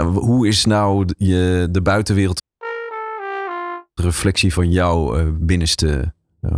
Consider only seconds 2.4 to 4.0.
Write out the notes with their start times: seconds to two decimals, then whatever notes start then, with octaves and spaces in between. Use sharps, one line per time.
2.62 A#4
2.91 A4
3.19 G4
3.47 F4